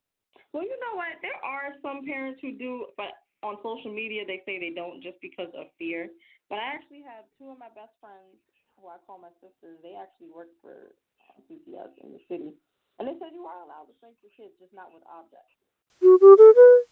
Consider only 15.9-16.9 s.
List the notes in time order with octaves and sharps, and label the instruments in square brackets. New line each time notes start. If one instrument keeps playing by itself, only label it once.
[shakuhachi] F#4
G4
A4
B4